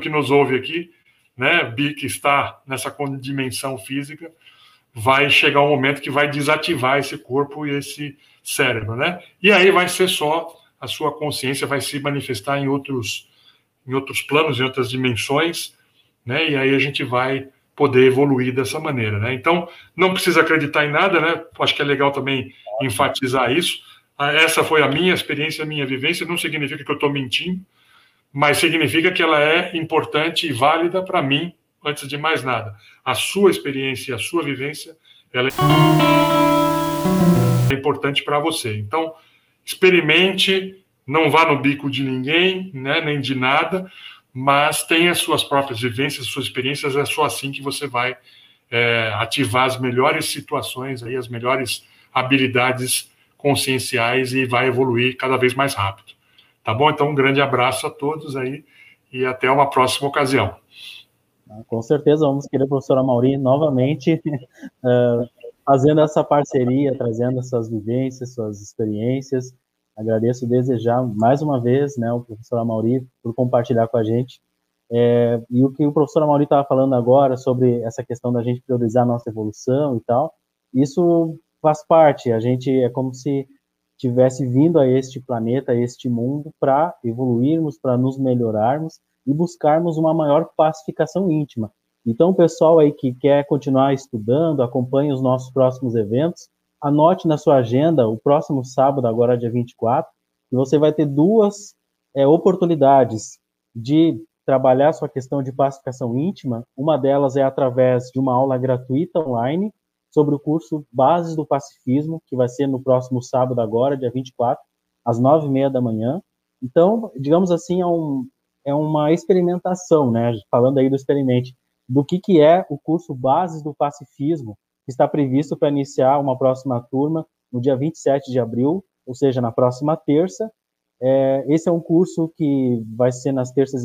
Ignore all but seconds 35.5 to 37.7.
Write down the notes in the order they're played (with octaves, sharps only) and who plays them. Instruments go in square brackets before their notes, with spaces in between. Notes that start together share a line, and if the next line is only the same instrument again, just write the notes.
[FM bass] D3 [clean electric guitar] F#4
[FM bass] D#3 [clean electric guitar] D#4 F4
[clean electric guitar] D4 E4
D4 E4
[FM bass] F#3
F3
B2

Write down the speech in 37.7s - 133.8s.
é importante para você. Então, experimente, não vá no bico de ninguém, né? Nem de nada mas tem as suas próprias vivências, suas experiências, é só assim que você vai é, ativar as melhores situações, aí, as melhores habilidades conscienciais e vai evoluir cada vez mais rápido. Tá bom? Então, um grande abraço a todos aí e até uma próxima ocasião. Com certeza, vamos querer, professora Mauri, novamente uh, fazendo essa parceria, trazendo essas vivências, suas experiências, Agradeço desejar mais uma vez, né, o professor Amauri por compartilhar com a gente. É, e o que o professor Amauri estava falando agora sobre essa questão da gente priorizar a nossa evolução e tal, isso faz parte. A gente é como se tivesse vindo a este planeta, a este mundo, para evoluirmos, para nos melhorarmos e buscarmos uma maior pacificação íntima. Então, o pessoal aí que quer continuar estudando, acompanhe os nossos próximos eventos anote na sua agenda o próximo sábado, agora dia 24, e você vai ter duas é, oportunidades de trabalhar sua questão de pacificação íntima. Uma delas é através de uma aula gratuita online sobre o curso Bases do Pacifismo, que vai ser no próximo sábado agora, dia 24, às nove e meia da manhã. Então, digamos assim, é, um, é uma experimentação, né? Falando aí do experimente, do que, que é o curso Bases do Pacifismo, está previsto para iniciar uma próxima turma no dia 27 de abril, ou seja, na próxima terça. É, esse é um curso que vai ser nas terças